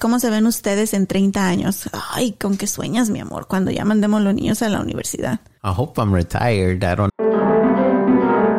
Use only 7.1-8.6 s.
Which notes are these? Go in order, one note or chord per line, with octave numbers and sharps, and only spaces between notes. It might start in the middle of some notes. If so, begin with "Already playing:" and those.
G3 A3
G#3
E2
A3
G2 B3
C4
G3
B3
B2 B3
A#3
G3 G#3
A3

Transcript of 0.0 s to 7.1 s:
¿Cómo se ven ustedes en 30 años? Ay, con qué sueñas, mi amor, cuando ya mandemos los niños a la universidad. I hope I'm retired. I don't